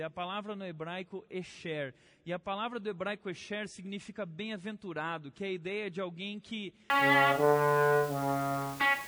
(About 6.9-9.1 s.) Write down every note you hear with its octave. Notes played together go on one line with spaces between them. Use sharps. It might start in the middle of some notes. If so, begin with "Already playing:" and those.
Already playing: C#4
C#3
D3
C#3
C#4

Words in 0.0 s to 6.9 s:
É a palavra no hebraico esher. E a palavra do hebraico esher significa bem-aventurado, que é a ideia de alguém que